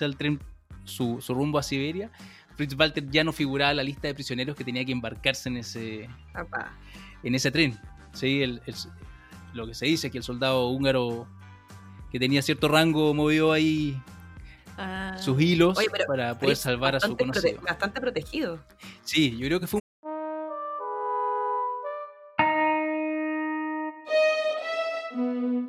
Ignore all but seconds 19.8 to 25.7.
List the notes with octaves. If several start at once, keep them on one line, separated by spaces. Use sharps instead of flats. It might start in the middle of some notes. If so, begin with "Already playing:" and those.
D#4
D5
G#4 B4
D5
D#4 A#5
D#5
E5
B3